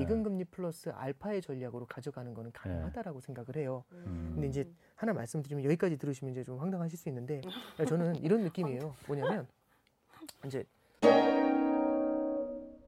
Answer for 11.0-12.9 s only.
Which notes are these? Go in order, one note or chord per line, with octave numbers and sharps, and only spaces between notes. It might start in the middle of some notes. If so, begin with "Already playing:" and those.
B3 C#4 D#4 A#4 C#5 G5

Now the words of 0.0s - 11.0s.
예금 금리 플러스 알파의 전략으로 가져가는 거는 네. 가능하다라고 생각을 해요. 음. 근데 이제 하나 말씀드리면 여기까지 들으시면 이제 좀 황당하실 수 있는데 저는 이런 느낌이에요. 뭐냐면 이제